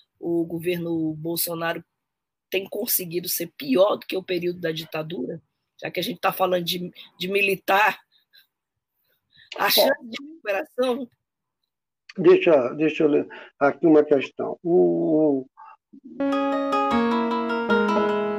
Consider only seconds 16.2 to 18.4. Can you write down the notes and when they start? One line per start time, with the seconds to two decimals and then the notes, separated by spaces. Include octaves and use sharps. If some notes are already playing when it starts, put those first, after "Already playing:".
Already playing: C#4
16.32 G#4
16.52 D#5
16.72 G#4
16.91 A#3 C#5
17.11 E4
17.31 E4
17.49 A#4
17.69 G#3 A#4
17.88 E4
17.96 G#3
18.09 E4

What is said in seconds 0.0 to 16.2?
o governo Bolsonaro tem conseguido ser pior do que o período da ditadura? Já que a gente está falando de, de militar, a chance de recuperação? Deixa, deixa eu ler aqui uma questão. O,